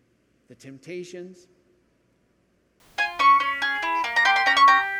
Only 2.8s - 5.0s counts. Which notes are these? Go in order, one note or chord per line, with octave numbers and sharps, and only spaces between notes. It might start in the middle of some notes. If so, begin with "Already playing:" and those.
F4 G#5
C#4 C#6
C#4
G#4
E4
A#3
A#5
G4 C6
C6
C#4 A#5
C#6
G4 A#5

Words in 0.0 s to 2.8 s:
the temptations,